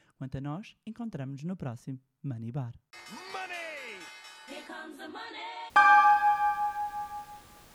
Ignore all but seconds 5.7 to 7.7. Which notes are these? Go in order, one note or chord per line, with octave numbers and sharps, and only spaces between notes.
G#5 D6 G6